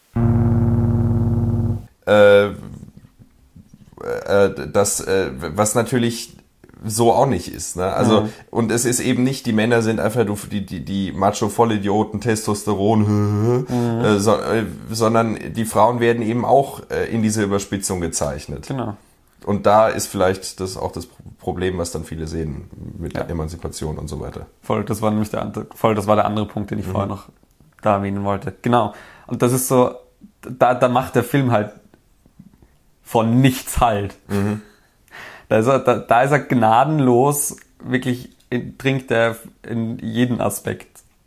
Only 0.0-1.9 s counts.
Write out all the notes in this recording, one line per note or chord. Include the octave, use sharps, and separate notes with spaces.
G1 A#2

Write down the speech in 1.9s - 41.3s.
äh, äh, das, äh, was natürlich so auch nicht ist. Ne? Also Mhm. und es ist eben nicht, die Männer sind einfach die die die Macho Vollidioten, Testosteron, Mhm. äh, so, äh, sondern die Frauen werden eben auch äh, in diese Überspitzung gezeichnet. Genau. Und da ist vielleicht das auch das Problem, was dann viele sehen mit Ja. der Emanzipation und so weiter. Voll, das war nämlich der andere, voll, das war der andere Punkt, den ich vorher noch da erwähnen wollte. Genau. Und das ist so, da, da macht der Film halt von nichts halt. Da, ist er, da, da ist er gnadenlos, wirklich in, dringt er in jeden Aspekt